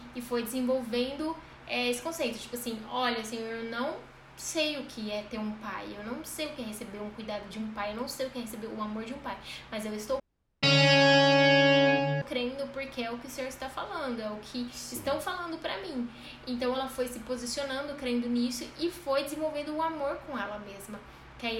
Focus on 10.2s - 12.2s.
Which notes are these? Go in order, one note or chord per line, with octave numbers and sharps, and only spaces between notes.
D3 C#4